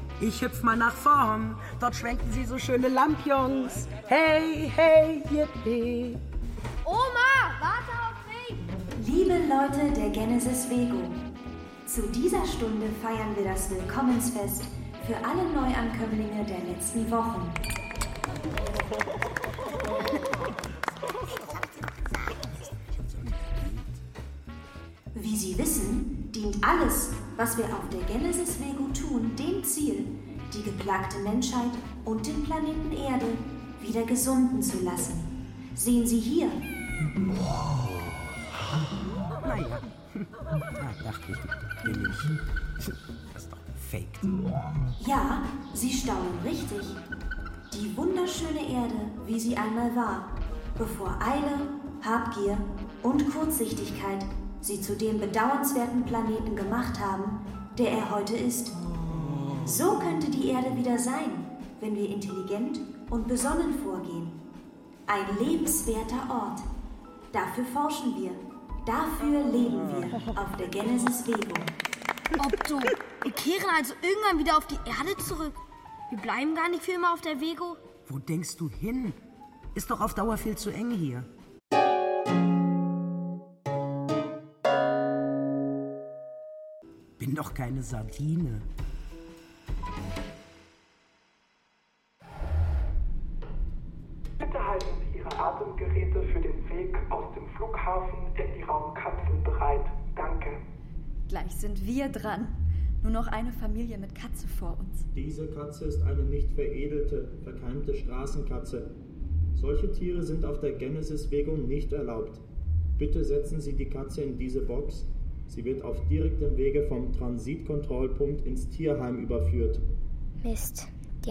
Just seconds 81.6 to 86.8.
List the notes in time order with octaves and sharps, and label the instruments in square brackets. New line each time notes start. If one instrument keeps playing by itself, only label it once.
[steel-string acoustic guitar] F#4 G#4 C#5 D5 G5 G#5
F3 C#4 G#4
C#3
D3 D#4
[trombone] C#3 [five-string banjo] B3 C#5 F5 [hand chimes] D#5